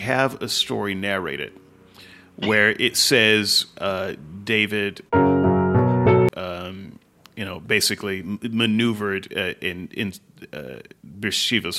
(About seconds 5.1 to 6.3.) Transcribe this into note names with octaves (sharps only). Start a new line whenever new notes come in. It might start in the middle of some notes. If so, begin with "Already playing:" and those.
F#2 C#3 F#3 A#4
F#2 C#3 F#3
B2 F#3
B2 F#3 A4